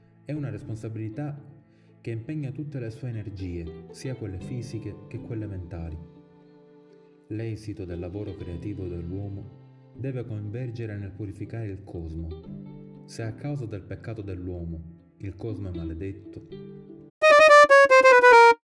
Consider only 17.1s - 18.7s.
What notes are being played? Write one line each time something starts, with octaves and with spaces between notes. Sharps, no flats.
D#5
D5
D#5
D5
C#5
C5
C5
B4
B4
A#4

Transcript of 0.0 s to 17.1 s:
è una responsabilità che impegna tutte le sue energie, sia quelle fisiche che quelle mentali. L'esito del lavoro creativo dell'uomo deve convergere nel purificare il cosmo. Se a causa del peccato dell'uomo il cosmo è maledetto,